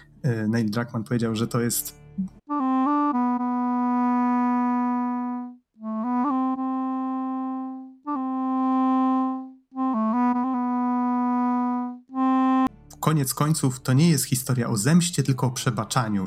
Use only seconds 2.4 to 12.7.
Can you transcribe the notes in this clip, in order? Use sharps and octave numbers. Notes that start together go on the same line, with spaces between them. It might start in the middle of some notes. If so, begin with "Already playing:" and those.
D4
C4
D4
B3
B3
A3
B3
D4
C4
C4
D4
C4
C4
A3
B3
B3
C4
B3
C4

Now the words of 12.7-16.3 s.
koniec końców to nie jest historia o zemście, tylko o przebaczaniu.